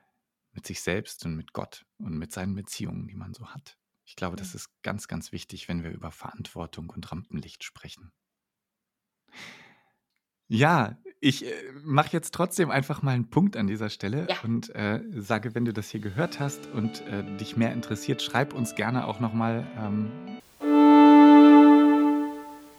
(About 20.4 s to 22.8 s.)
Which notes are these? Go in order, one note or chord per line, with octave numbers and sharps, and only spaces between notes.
D4 A4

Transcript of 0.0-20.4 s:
mit sich selbst und mit Gott und mit seinen Beziehungen, die man so hat. Ich glaube, das ist ganz, ganz wichtig, wenn wir über Verantwortung und Rampenlicht sprechen. Ja, ich äh, mache jetzt trotzdem einfach mal einen Punkt an dieser Stelle ja. und äh, sage, wenn du das hier gehört hast und äh, dich mehr interessiert, schreib uns gerne auch nochmal ähm,